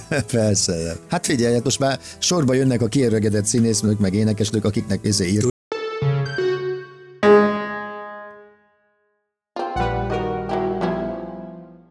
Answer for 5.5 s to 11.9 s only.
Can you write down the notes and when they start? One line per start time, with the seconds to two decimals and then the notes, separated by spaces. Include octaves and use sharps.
5.72 A4
6.02 C#3
6.26 G6
6.38 F#4
7.23 G#3
9.56 C4 F4
9.76 A#1 G3 B4 F#5
10.10 D#3 F#4 A#4 D#5
10.49 F#3 E4 G4
10.81 F3 B3 C#4 E4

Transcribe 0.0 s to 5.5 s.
Persze. nem. Hát figyelj, hát most már sorba jönnek a kiöregedett színésznők, meg énekesnők, akiknek ezzel írtam